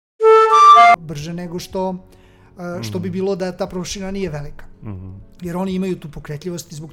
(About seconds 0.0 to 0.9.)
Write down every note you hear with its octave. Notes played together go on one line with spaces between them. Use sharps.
A4
D6
F5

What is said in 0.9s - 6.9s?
brže nego što, e, što bi bilo da ta površina nije velika. Mhm. jer oni imaju tu pokretljivost i zbog